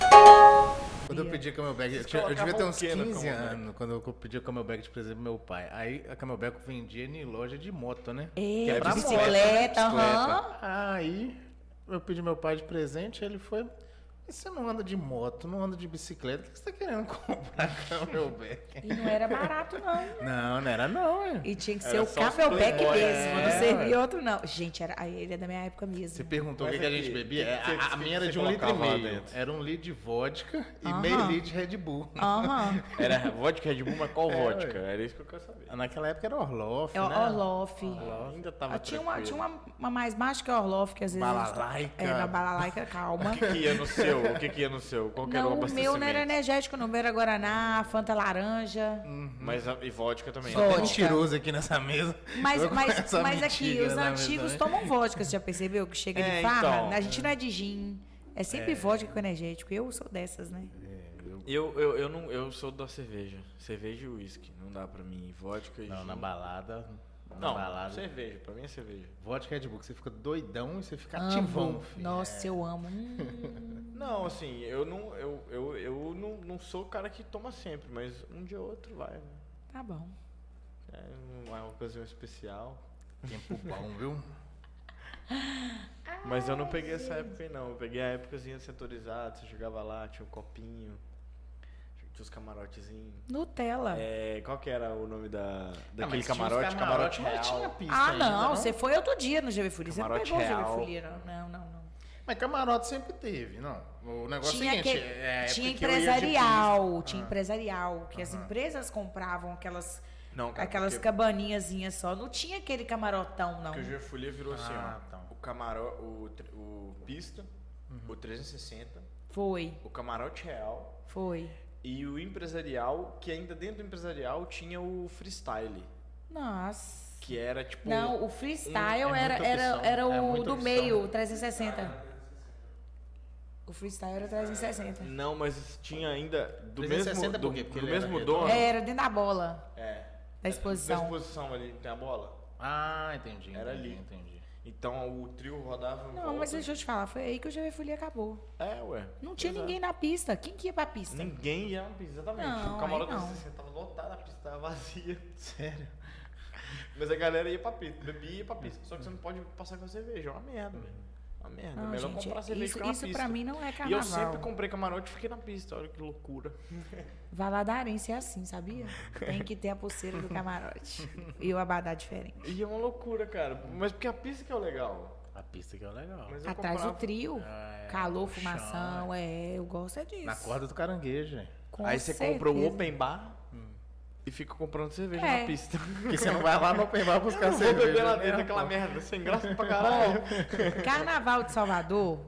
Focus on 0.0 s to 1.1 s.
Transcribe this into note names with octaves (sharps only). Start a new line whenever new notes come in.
F#5
G#4 C#5 D#5 G#5
D#5 G#5